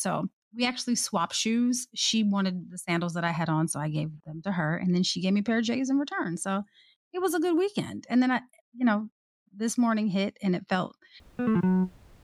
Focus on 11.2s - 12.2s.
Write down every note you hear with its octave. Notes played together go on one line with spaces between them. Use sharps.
B3
A3
F3
F#3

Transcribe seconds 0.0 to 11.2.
So we actually swapped shoes. She wanted the sandals that I had on, so I gave them to her. And then she gave me a pair of J's in return. So it was a good weekend. And then I, you know, this morning hit and it felt,